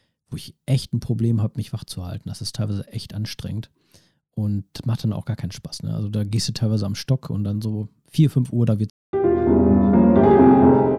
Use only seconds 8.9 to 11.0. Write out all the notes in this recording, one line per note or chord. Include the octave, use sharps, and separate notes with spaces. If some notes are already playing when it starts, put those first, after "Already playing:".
G4
E1 F4
E2 C#3 G3
G2
F3 A#3 C#4
G1 G4
G#4
G4
F2 C3
F1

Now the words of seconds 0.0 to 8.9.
wo ich echt ein Problem habe, mich wach zu halten. Das ist teilweise echt anstrengend und macht dann auch gar keinen Spaß. Ne? Also da gehst du teilweise am Stock und dann so 4, 5 Uhr, da wird